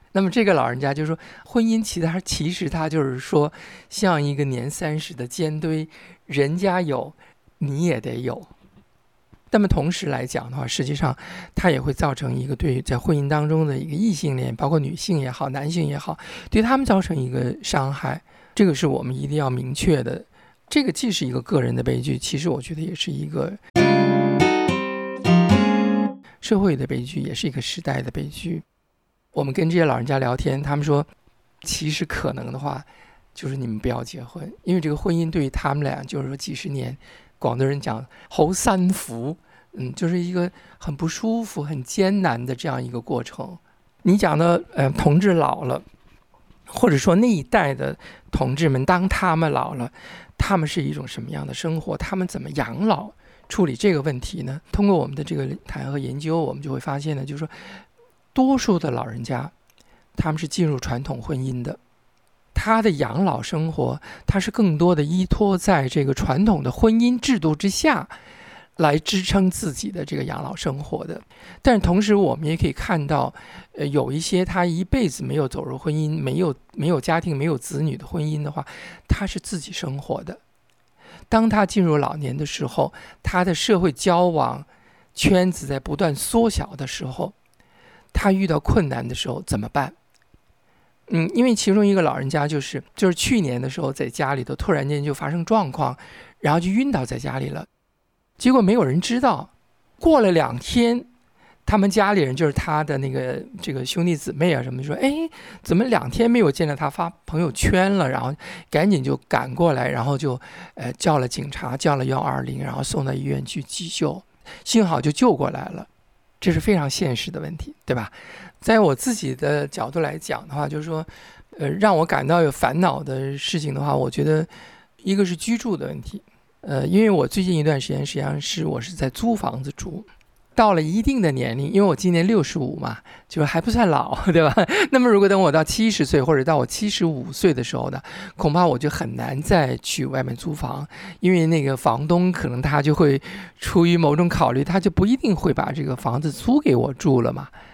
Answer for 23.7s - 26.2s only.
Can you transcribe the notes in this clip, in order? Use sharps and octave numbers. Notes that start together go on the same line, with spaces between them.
C#3 G3 G#3 D4 F4
D#4 F#4 A4
G3 C4
F3 D#4 G4 A#4
G#3 A#3 C4 C#4 G#4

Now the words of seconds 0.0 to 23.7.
那么这个老人家就说，婚姻其实其实他就是说，像一个年三十的煎堆，人家有，你也得有。那么同时来讲的话，实际上它也会造成一个对在婚姻当中的一个异性恋，包括女性也好，男性也好，对他们造成一个伤害。这个是我们一定要明确的，这个既是一个个人的悲剧，其实我觉得也是一个